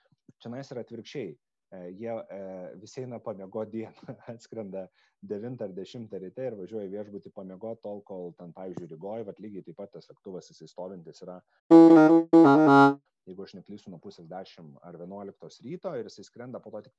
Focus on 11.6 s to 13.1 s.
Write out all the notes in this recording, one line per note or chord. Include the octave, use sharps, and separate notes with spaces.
E3
E3
D#3
E3
E3
C#3
D#3
C#3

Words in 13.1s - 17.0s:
jeigu aš neklysiu, nuo pusės 10 ar 11 ryto ir jisai skrenda po to tik